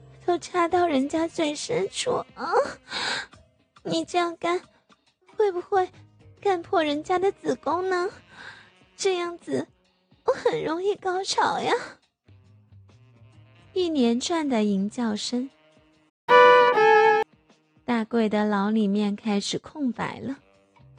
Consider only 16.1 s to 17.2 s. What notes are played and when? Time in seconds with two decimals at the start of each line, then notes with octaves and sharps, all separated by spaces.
16.29 B4 D5
16.75 A4 G#5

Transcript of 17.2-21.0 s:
大贵的脑里面开始空白了。